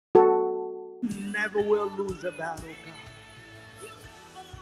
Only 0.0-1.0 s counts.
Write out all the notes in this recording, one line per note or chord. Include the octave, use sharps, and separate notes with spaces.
F#4 A4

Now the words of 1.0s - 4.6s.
never will lose a battle, God.